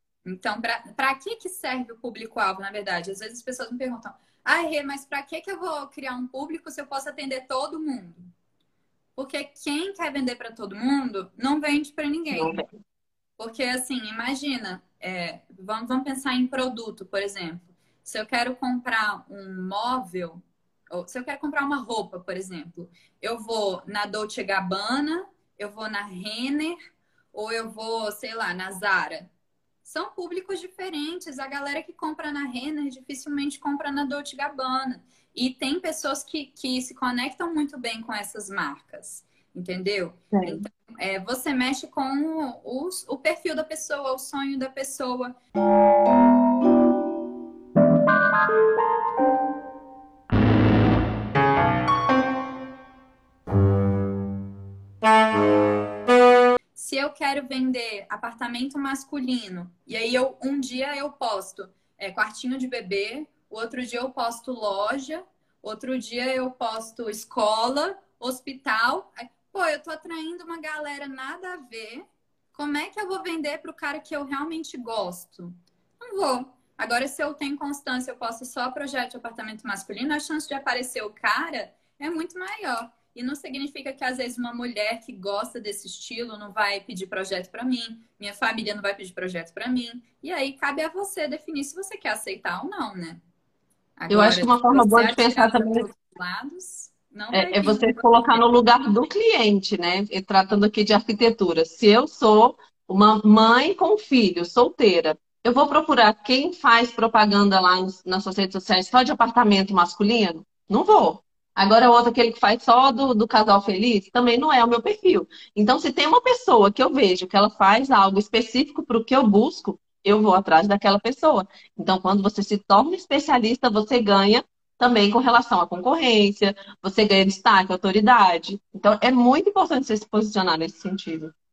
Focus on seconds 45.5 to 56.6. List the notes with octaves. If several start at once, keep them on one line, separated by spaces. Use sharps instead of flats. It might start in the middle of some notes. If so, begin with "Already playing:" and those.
G#3 F4 D5 G5 G#5 A#5
B3 C5 E5 A#5
B3 D4 E4 F#4 D5 G5
E3 G#3 B3 D4 D5 E5
D#5 C6 D6 F#6 G6
A5 C6 D#6 F6 G#6
A4
A#4 A5 A#5 C6
C#4 D4 C5 G5
A1 E2 G#2
C#3
B1
C#6
C4
G2
A3
G#2
B3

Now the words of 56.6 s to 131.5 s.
Se eu quero vender apartamento masculino, e aí eu um dia eu posto é, quartinho de bebê, outro dia eu posto loja, outro dia eu posto escola, hospital. Pô, eu tô atraindo uma galera nada a ver. Como é que eu vou vender para o cara que eu realmente gosto? Não vou. Agora, se eu tenho constância, eu posto só projeto de apartamento masculino, a chance de aparecer o cara é muito maior. E não significa que às vezes uma mulher que gosta desse estilo não vai pedir projeto para mim, minha família não vai pedir projeto para mim. E aí cabe a você definir se você quer aceitar ou não, né? Agora, Eu acho que uma forma boa de pensar também lados, é, é, você colocar no lugar do cliente, né? E tratando aqui de arquitetura. Se eu sou uma mãe com filho, solteira, eu vou procurar quem faz propaganda lá nas suas redes sociais só de apartamento masculino? Não vou. Agora, outro, aquele que faz só do, do casal feliz, também não é o meu perfil. Então, se tem uma pessoa que eu vejo que ela faz algo específico para o que eu busco, eu vou atrás daquela pessoa. Então, quando você se torna especialista, você ganha também com relação à concorrência, você ganha destaque, autoridade. Então, é muito importante você se posicionar nesse sentido.